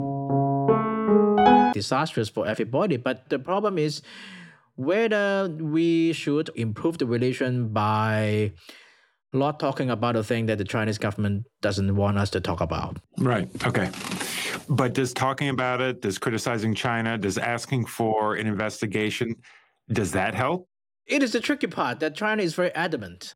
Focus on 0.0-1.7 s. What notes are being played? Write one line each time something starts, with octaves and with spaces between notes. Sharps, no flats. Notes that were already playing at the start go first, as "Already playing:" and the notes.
Already playing: C#3
C#3
A3
G#3
F#5
B3 G#5